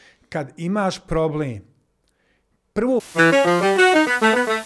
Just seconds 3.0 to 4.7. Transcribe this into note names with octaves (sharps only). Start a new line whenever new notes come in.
E3
C#4
F3
G3
F#4
D#4
B3
A3
B3
A3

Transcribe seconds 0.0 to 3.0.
Kad imaš problem, prvo